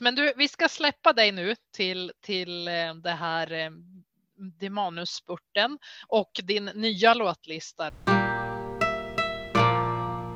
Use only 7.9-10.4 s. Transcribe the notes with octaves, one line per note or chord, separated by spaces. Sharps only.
A#2 G3 A#3 G4
E5
E5
A#2 F3 A#3 D5